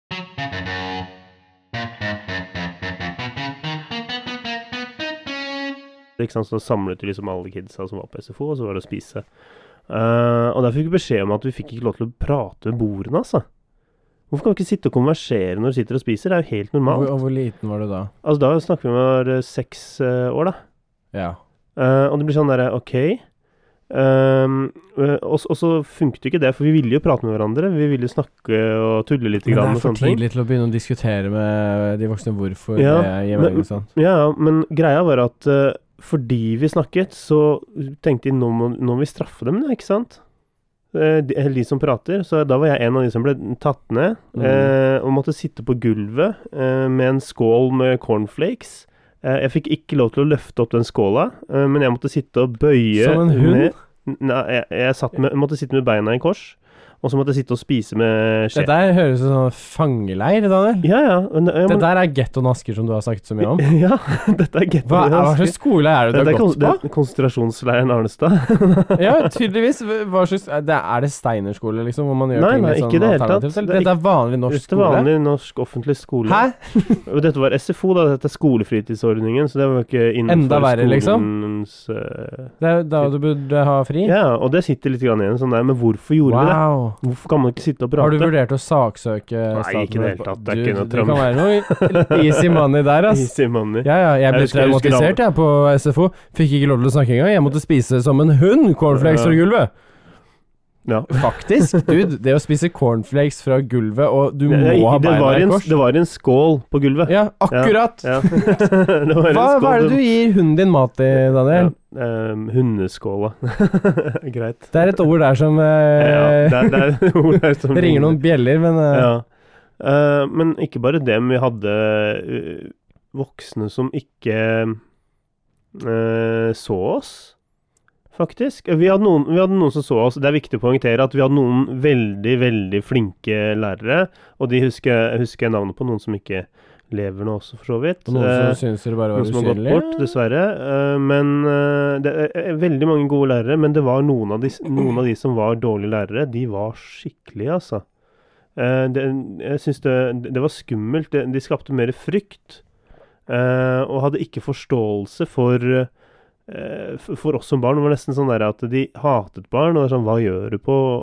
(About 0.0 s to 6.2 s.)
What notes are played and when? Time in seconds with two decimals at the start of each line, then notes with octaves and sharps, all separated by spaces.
0.11 F#3
0.38 C#3
0.52 F#2
0.66 F#2
1.74 A#2
2.01 G#2
2.28 F#2
2.55 F2
2.83 F#2
3.00 F2
3.19 B2
3.37 C#3
3.64 D#3
3.91 A#3
4.09 B3
4.27 B3
4.45 A#3
4.73 B3
5.00 D#4
5.27 C#4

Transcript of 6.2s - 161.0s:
Ikke sant? Så da samlet vi liksom alle kidsa som var på SFO, og så var det å spise. Eh, og der fikk vi beskjed om at vi fikk ikke lov til å prate ved bordene, altså. Hvorfor kan vi ikke sitte og konversere når du sitter og spiser? Det er jo helt Hvor, normalt. og hvor liten var du da? Altså Da snakker vi om å var seks uh, år, da. Ja. Uh, og det blir sånn derre OK. Eh, og, og så funket jo ikke det, for vi ville jo prate med hverandre. Vi ville snakke og tulle litt. Men det er for tidlig til å begynne å diskutere med de voksne hvorfor Ja, det gir men- mening sånn. Ja, men greia var at eh, fordi vi snakket, så tenkte de nå må, nå må vi straffe dem, ikke sant? Eh, de, de som prater. Så da var jeg en av de som ble tatt ned, Mm. eh, og måtte sitte på gulvet eh, med en skål med cornflakes. Eh, jeg fikk ikke lov til å løfte opp den skåla, eh, men jeg måtte sitte og bøye Som en hund? Med, nei, jeg, jeg satt med, måtte sitte med beina i kors. Og så måtte jeg sitte og spise med skje. Det der høres ut som fangeleir, Daniel. Ja, ja. Men, ja, Det men, der er gettoen Asker som du har snakket så mye om. ja, dette er getto. Hva, hva slags skole er det du har gått kon- det er konsentrasjonsleiren Arnestad. Ja, tydeligvis. Hva slags det, er det Steinerskole, liksom? Hvor man gjør Nei, ting nei, litt sånn alternativt? Eller? Det Dette er vanlig norsk Dette er skole? vanlig norsk offentlig skole. Hæ? Dette var SFO, da. Dette er skolefritidsordningen, så det var ikke innenfor Enda verre, liksom? skolens eh, Det er da du burde ha fri? Ja, og det sitter litt grann igjen sånn der, men hvorfor gjorde vi det? Hvorfor kan man ikke sitte og prate? Har du vurdert å saksøke Nei, ikke i det hele tatt. Det er Du, ikke noe Det kan være noe easy money der, ass. Easy money. Ja, ja, jeg ble jeg husker traumatisert jeg på SFO. Fikk ikke lov til å snakke engang. Jeg måtte spise som en hund cornflakes fra gulvet. Ja. Faktisk, dude. Det å spise cornflakes fra gulvet, og du må Det- ha beina i kors det var en skål på gulvet. Ja, akkurat! Ja. Hva, skål hva er det du gir hunden din mat i, Daniel? Ehm, hundeskåla. Greit. Det er et ord der som uh, Ja, det, er- det er ord der som ringer noen bjeller, men uh, Ja. Eh, men ikke bare det, men vi hadde voksne som ikke så oss, faktisk. Vi hadde, noen, vi hadde noen som så oss. Det er viktig å poengtere at vi hadde noen veldig, veldig flinke lærere, og de husker, husker jeg navnet på, noen som ikke lever nå også, for så vidt. og noen Eh, som syns dere bare var noen som har gått bort, dessverre. Eh, men eh, det er er veldig mange gode lærere. Men det var noen av de, noen av de som var dårlige lærere. De var skikkelige, altså. Eh, det, jeg syns det, det var skummelt. De skapte mer frykt. eh, og hadde ikke forståelse for eh, for- For oss som barn var det nesten sånn der at de hatet barn. Og det er sånn, hva gjør du på